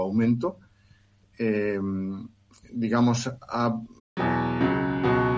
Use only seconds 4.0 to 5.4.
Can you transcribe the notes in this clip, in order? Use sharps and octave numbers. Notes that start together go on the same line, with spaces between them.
E2 B2 F#3
C#2 C#3 F#3
C#2 B2 F#3 F#4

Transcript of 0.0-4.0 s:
aumento. Eh, digamos, ha,